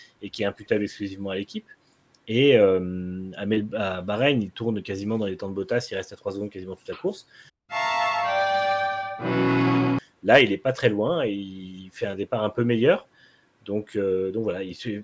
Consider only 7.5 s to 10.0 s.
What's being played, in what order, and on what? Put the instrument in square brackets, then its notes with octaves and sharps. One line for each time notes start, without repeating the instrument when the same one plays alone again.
[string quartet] E5 F5 A5 A#5 C#6
D5 G5
B2 E3 F#3 C#4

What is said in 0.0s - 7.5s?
et qui est imputable exclusivement à l'équipe. Et euh, à, Bahreïn, il tourne quasiment dans les temps de Bottas, il reste à 3 secondes quasiment toute la course.